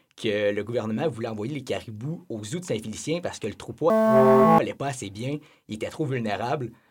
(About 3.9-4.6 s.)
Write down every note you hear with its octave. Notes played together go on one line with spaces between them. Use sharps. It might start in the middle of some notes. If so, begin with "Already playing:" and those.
Already playing: A3
C3
E3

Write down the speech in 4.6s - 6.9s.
allait pas assez bien, il était trop vulnérable.